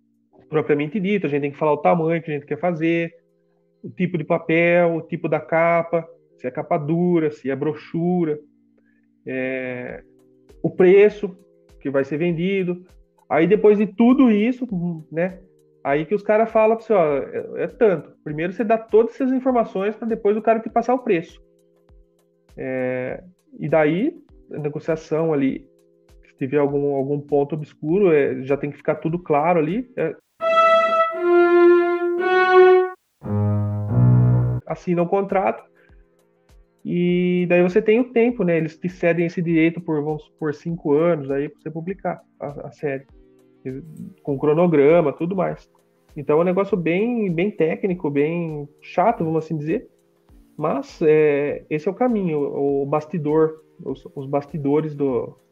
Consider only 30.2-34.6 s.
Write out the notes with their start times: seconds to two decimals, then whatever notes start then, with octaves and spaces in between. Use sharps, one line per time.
30.44 E5
31.16 F4
32.22 F#4
33.24 G#2
33.89 B1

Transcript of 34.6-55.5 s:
assina o contrato. E daí você tem o tempo, né? Eles te cedem esse direito por, vamos por cinco anos aí para você publicar a, a série. Com cronograma, tudo mais. Então é um negócio bem, bem técnico, bem chato, vamos assim dizer. Mas é, esse é o caminho, o bastidor, os, os bastidores do,